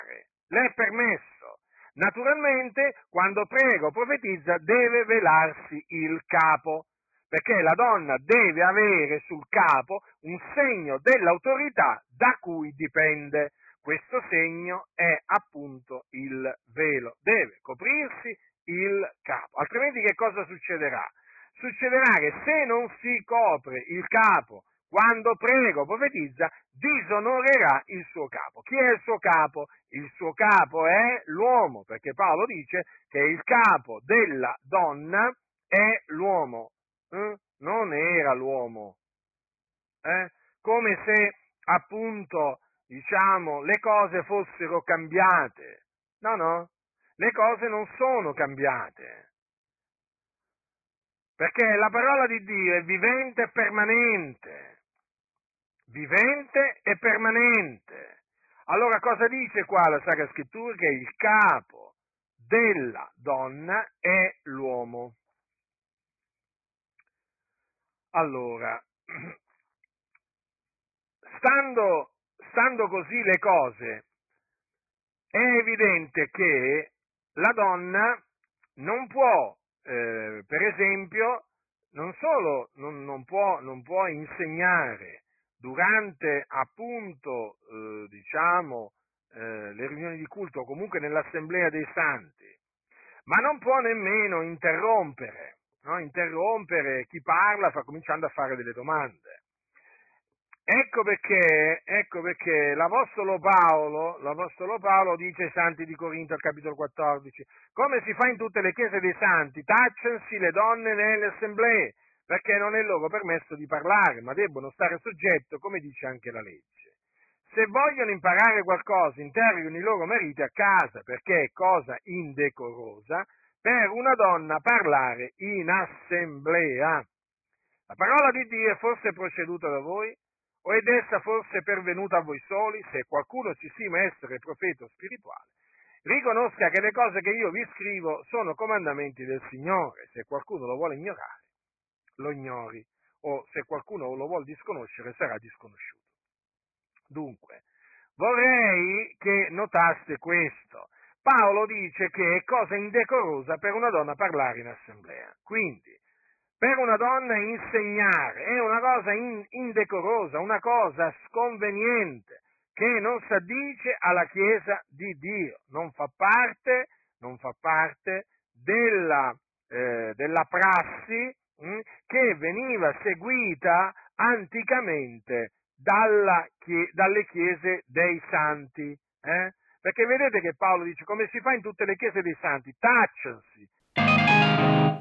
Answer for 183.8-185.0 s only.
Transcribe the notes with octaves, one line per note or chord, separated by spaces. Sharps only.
G#2 D#3 A#3 F5
D#5
F5
C3 D#3 G#3 G#5
F5
C3 D#3 G#3